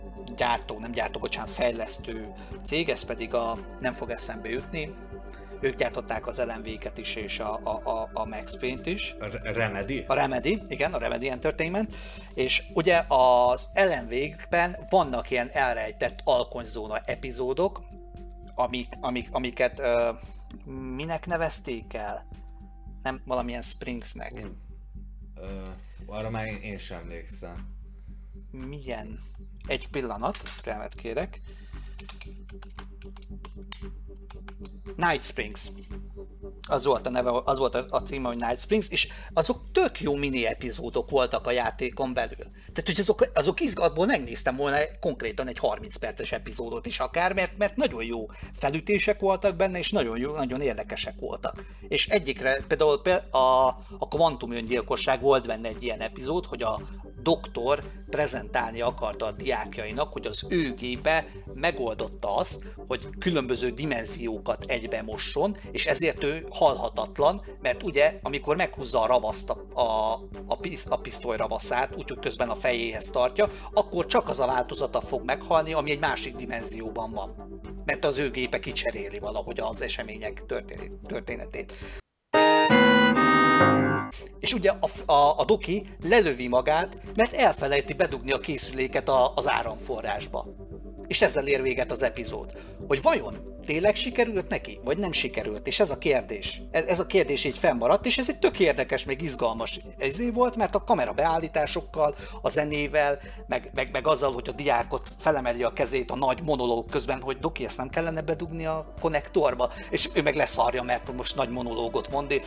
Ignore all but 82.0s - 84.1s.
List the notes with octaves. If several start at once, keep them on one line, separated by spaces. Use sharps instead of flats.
D#4 G#4 A#4 D#5 A#5
D#2 A3 B3 E4 B4 C7
D3 C4 D#4 G4
G#1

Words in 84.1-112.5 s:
És ugye a, a, a doki lelövi magát, mert elfelejti bedugni a készüléket a, az áramforrásba. És ezzel ér véget az epizód. Hogy vajon tényleg sikerült neki, vagy nem sikerült? És ez a kérdés. Ez, ez a kérdés így fennmaradt, és ez egy tök érdekes, meg izgalmas ezé volt, mert a kamera beállításokkal, a zenével, meg, meg, meg azzal, hogy a diákot felemeli a kezét a nagy monológ közben, hogy Doki, ezt nem kellene bedugni a konnektorba, és ő meg leszarja, mert most nagy monológot mond,